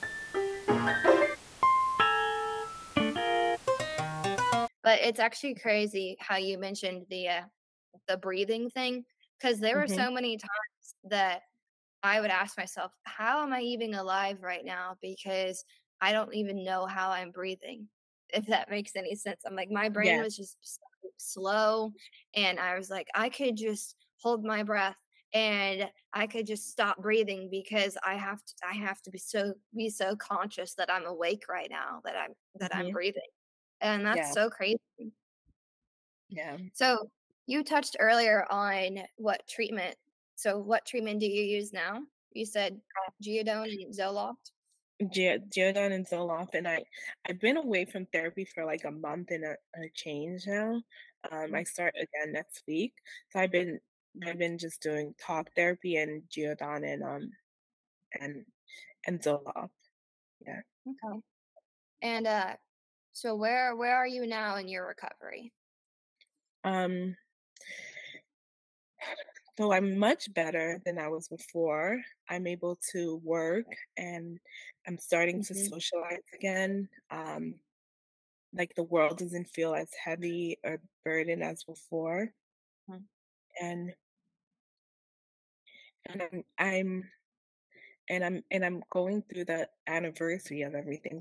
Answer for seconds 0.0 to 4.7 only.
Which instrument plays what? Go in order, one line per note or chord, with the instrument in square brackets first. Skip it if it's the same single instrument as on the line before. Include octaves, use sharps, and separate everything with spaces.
[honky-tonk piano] A6
G4
G1 A#2 G#4
G6 A6 A#6
E4 F4 G4 G#4 C5 D5
D5 C7
[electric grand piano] C6
[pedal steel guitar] A4 G#5 A#5 [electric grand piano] E6
[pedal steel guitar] A3 D4
F4 G#4 A#4
[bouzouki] C5
D#4
D#3
G3
B4
A#3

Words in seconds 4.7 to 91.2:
But it's actually crazy how you mentioned the uh, the breathing thing because there were Mhm. so many times that I would ask myself, how am I even alive right now? Because I don't even know how I'm breathing, if that makes any sense. I'm like, my brain Yeah. was just so slow. And I was like, I could just hold my breath and I could just stop breathing because I have to I have to be so be so conscious that I'm awake right now, that I'm that I'm Mhm. breathing. And that's Yeah. so crazy. Yeah. So you touched earlier on what treatment. So what treatment do you use now? You said Geodon and Zoloft. Ge Geodon and Zoloft, and I I've been away from therapy for like a month and a, a change now. Um, I Mm, start again next week, so I've been I've been just doing talk therapy and Geodon and um and and Zoloft. Yeah. Okay. And uh, so where where are you now in your recovery? Um, so I'm much better than I was before. I'm able to work and I'm starting to hmm socialize again. Um, like the world doesn't feel as heavy or burden as before. And and I'm I'm and I'm and I'm going through the anniversary of everything.